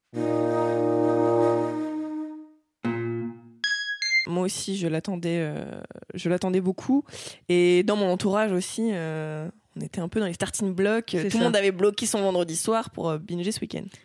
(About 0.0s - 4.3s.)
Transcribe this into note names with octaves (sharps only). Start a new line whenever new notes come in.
A#2 D#4
A#2
G#6
C7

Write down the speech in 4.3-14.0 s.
Moi aussi, je l'attendais, euh, je l'attendais beaucoup. Et dans mon entourage aussi, on était un peu dans les starting blocks. Tout le monde avait bloqué son vendredi soir pour euh, binger ce week-end.